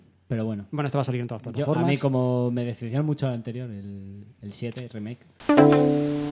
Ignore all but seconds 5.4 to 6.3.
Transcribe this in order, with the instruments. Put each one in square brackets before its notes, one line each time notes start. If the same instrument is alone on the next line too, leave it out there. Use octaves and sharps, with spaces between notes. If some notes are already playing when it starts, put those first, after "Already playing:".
[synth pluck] D4
[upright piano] D3 [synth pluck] C4 E4
[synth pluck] C4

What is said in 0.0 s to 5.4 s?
Pero bueno. Bueno, esto va a salir en todas las Yo, plataformas. a mí, como me decepcionó mucho el anterior, el, el 7 remake,